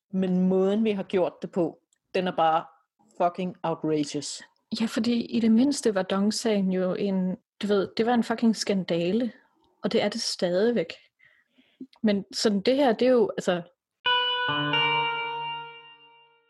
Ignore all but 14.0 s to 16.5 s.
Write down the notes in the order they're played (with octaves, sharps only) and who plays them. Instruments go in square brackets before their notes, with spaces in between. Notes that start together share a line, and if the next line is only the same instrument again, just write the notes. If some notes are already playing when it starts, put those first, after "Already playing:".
[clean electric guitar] B4
D3
A#4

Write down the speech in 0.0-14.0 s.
Men måden, vi har gjort det på, den er bare fucking outrageous. Ja, fordi i det mindste var Dong-sagen jo en... Du ved, det var en fucking skandale. Og det er det stadigvæk. Men sådan det her, det er jo... Altså,